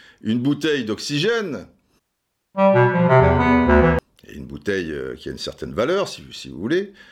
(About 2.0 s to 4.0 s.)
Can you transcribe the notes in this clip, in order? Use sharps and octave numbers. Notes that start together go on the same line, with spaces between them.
G3
B2
F3
C3
E2
B3
D2
E3